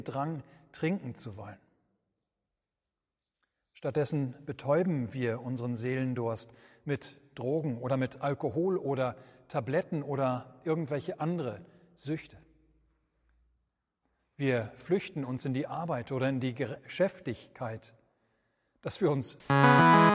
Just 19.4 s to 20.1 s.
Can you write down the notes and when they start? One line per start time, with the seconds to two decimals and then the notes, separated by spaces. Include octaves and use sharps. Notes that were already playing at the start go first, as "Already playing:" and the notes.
19.50 C#3
19.63 B3
19.78 E3
19.93 G#3